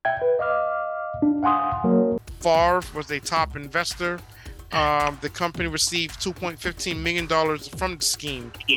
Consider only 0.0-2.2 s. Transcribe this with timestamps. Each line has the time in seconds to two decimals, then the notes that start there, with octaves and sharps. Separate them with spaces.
0.05 E5 G5 G#6
0.22 B4
0.39 D#5 F5 D6 F6
1.22 D4
1.43 F5 F#5 G#5 C6 D#6
1.84 F#3 A#3 A#4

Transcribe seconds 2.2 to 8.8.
Favre was a top investor. Um, the company received 2.15 million dollars from the scheme.